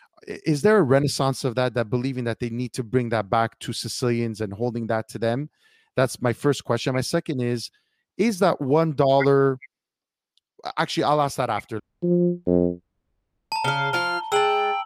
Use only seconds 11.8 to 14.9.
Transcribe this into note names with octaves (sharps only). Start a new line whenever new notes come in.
F3
F2
A5 A#5
C#3 F5 G7
F3 F4 F6
G#3 G5 A5 E6 F#7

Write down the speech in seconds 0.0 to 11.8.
Is there a renaissance of that? That believing that they need to bring that back to Sicilians and holding that to them. That's my first question. My second is, is that one dollar? Actually, I'll ask that after.